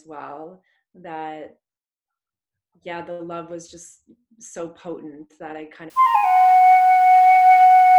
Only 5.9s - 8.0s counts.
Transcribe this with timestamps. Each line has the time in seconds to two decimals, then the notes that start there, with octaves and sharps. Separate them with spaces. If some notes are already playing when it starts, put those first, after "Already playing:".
5.97 C6
6.06 A#5
6.15 G#5
6.24 F#5